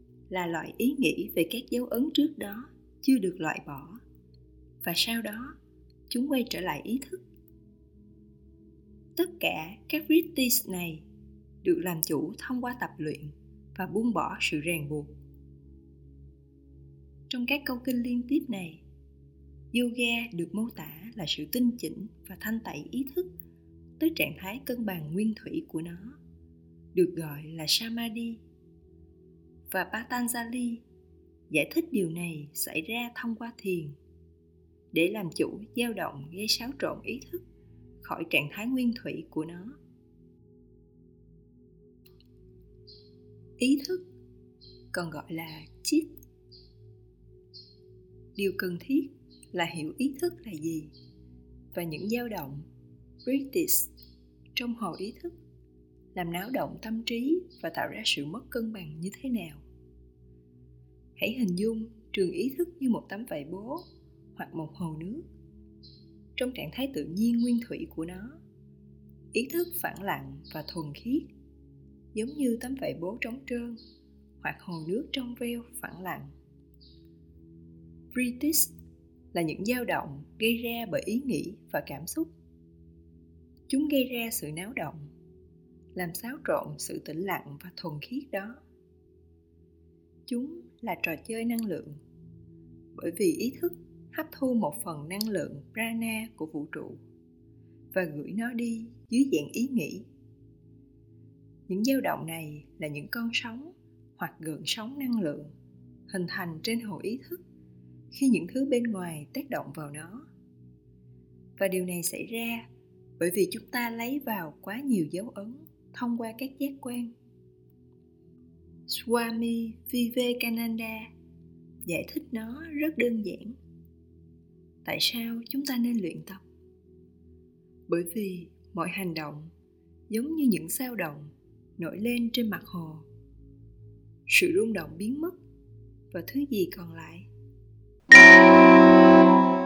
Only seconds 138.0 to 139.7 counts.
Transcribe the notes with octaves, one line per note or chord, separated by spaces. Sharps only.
F#3 C4 E4 A#6 D7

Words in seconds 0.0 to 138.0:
là loại ý nghĩ về các dấu ấn trước đó chưa được loại bỏ và sau đó, chúng quay trở lại ý thức. Tất cả các British này được làm chủ thông qua tập luyện và buông bỏ sự ràng buộc. Trong các câu kinh liên tiếp này, yoga được mô tả là sự tinh chỉnh và thanh tẩy ý thức tới trạng thái cân bằng nguyên thủy của nó, được gọi là samadhi. Và patanjali giải thích điều này xảy ra thông qua thiền để làm chủ dao động gây xáo trộn ý thức khỏi trạng thái nguyên thủy của nó. Ý thức còn gọi là chit điều cần thiết là hiểu ý thức là gì và những dao động british trong hồ ý thức làm náo động tâm trí và tạo ra sự mất cân bằng như thế nào. Hãy hình dung trường ý thức như một tấm vải bố hoặc một hồ nước. Trong trạng thái tự nhiên nguyên thủy của nó, ý thức phẳng lặng và thuần khiết, giống như tấm vải bố trống trơn hoặc hồ nước trong veo phẳng lặng. British là những dao động gây ra bởi ý nghĩ và cảm xúc. Chúng gây ra sự náo động, làm xáo trộn sự tĩnh lặng và thuần khiết đó. Chúng là trò chơi năng lượng, bởi vì ý thức hấp thu một phần năng lượng prana của vũ trụ và gửi nó đi dưới dạng ý nghĩ. Những dao động này là những con sóng hoặc gợn sóng năng lượng hình thành trên hồ ý thức khi những thứ bên ngoài tác động vào nó. Và điều này xảy ra bởi vì chúng ta lấy vào quá nhiều dấu ấn thông qua các giác quan. Swami vivekananda giải thích nó rất đơn giản tại sao chúng ta nên luyện tập? Bởi vì mọi hành động giống như những sao động nổi lên trên mặt hồ. Sự rung động biến mất và thứ gì còn lại?